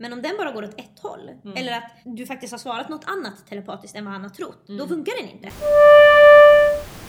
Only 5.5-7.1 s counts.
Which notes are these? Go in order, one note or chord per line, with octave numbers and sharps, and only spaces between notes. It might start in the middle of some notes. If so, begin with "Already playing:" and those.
D5